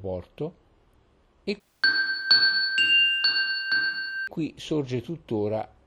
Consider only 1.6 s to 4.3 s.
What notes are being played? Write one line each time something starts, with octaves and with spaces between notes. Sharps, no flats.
G6
G6
F7
G6
G6